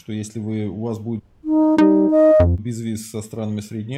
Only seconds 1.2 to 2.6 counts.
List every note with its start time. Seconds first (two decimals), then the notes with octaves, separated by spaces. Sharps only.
1.44 D#4
1.78 G3 D#4
2.10 D#5
2.40 F2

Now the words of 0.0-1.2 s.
что если вы, у вас будет